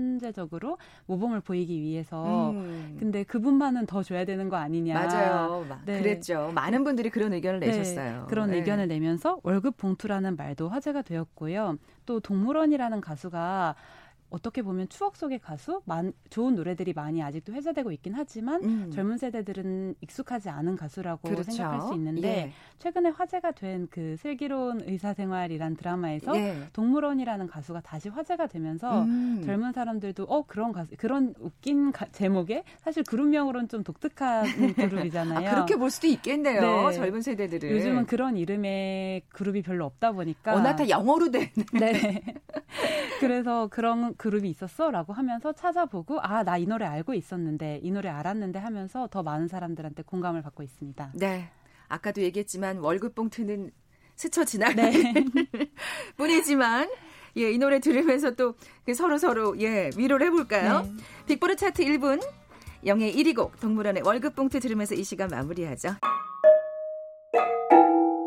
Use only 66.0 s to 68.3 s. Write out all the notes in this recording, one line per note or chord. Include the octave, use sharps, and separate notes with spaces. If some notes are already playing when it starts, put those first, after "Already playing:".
C#6 D#6
D#5
A#4 F5 F#5 D#6
D#4 E4 B4 F5 G5 G#5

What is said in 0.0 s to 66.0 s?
선제적으로 모범을 보이기 위해서 음. 근데 그분만은 더 줘야 되는 거 아니냐. 맞아요. 네. 그랬죠. 많은 분들이 그런 의견을 네. 내셨어요. 그런 네. 의견을 내면서 월급 봉투라는 말도 화제가 되었고요. 또 동물원이라는 가수가 어떻게 보면 추억 속의 가수, 만, 좋은 노래들이 많이 아직도 회자되고 있긴 하지만 음. 젊은 세대들은 익숙하지 않은 가수라고 그렇죠. 생각할 수 있는데 예. 최근에 화제가 된 그 슬기로운 의사생활이란 드라마에서 예. 동물원이라는 가수가 다시 화제가 되면서 음. 젊은 사람들도 어 그런 가수 그런 웃긴 가, 제목에 사실 그룹명으로는 좀 독특한 그룹이잖아요. 아, 그렇게 볼 수도 있겠네요. 네. 젊은 세대들은 요즘은 그런 이름의 그룹이 별로 없다 보니까 워낙 다 영어로 된. 네. 그래서 그런 그룹이 있었어? 라고 하면서 찾아보고, 아, 나 이 노래 알고 있었는데, 이 노래 알았는데 하면서 더 많은 사람들한테 공감을 받고 있습니다. 네. 아까도 얘기했지만 월급 봉투는 스쳐 지나가는 네. 뿐이지만, 예, 이 노래 들으면서 또 서로 서로, 예, 위로를 해 볼까요? 네. 빅보드 차트 1분. 영예 1위 곡 동물원의 월급 봉투 들으면서 이 시간 마무리하죠.